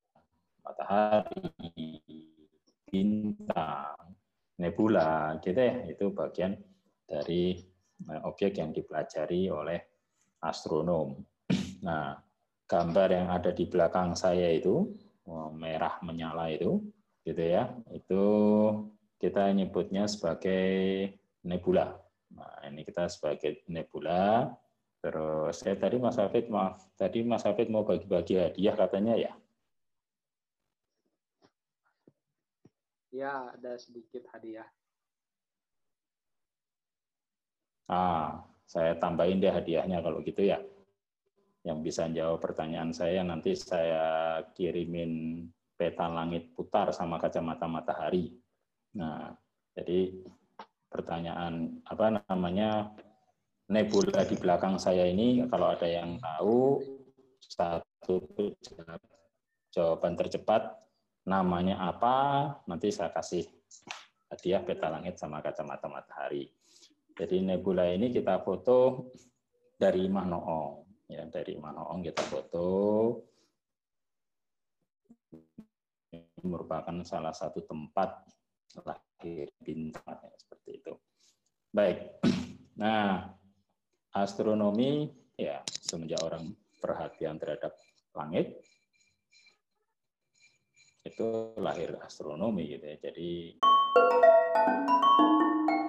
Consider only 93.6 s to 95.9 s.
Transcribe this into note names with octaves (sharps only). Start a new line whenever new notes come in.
C#6
B4
A#5
E5
A5
C#4
B5
C#6
D#4
E4
G5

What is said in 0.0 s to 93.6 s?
matahari, bintang, nebula gitu ya. Itu bagian dari eh, objek yang dipelajari oleh astronom. Nah, gambar yang ada di belakang saya itu oh, merah menyala itu gitu ya. Itu kita nyebutnya sebagai nebula. Nah ini kita sebagai nebula. Terus saya eh, tadi Mas Hafid maaf tadi Mas Hafid mau bagi-bagi hadiah katanya ya? Ya ada sedikit hadiah. Ah saya tambahin deh hadiahnya kalau gitu ya. Yang bisa jawab pertanyaan saya nanti saya kirimin peta langit putar sama kacamata matahari. Nah, jadi pertanyaan apa namanya nebula di belakang saya ini kalau ada yang tahu satu jawaban tercepat namanya apa? Nanti saya kasih hadiah peta langit sama kacamata matahari. Jadi nebula ini kita foto dari Manoong ya dari Manoong kita foto. Merupakan salah satu tempat lahir bintang ya, seperti itu. Baik. Nah, astronomi ya semenjak orang perhatian terhadap langit itu lahir astronomi gitu ya. Jadi